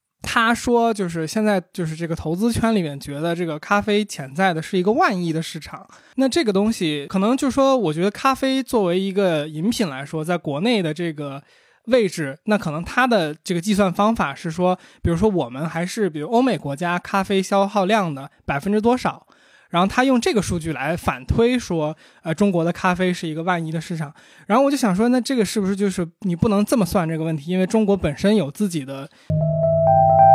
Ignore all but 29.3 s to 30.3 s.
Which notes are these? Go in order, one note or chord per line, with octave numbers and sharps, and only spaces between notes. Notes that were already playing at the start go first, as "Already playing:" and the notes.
Already playing: G2 D#3 D#5
E5
E5
G5
E5
G5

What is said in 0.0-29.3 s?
他说，就是现在就是这个投资圈里面觉得这个咖啡潜在的是一个万亿的市场。那这个东西可能就是说，我觉得咖啡作为一个饮品来说，在国内的这个位置，那可能它的这个计算方法是说，比如说我们还是比如欧美国家咖啡消耗量的百分之多少。然后他用这个数据来反推说，呃，中国的咖啡是一个万亿的市场。然后我就想说，那这个是不是就是你不能这么算这个问题？因为中国本身有自己的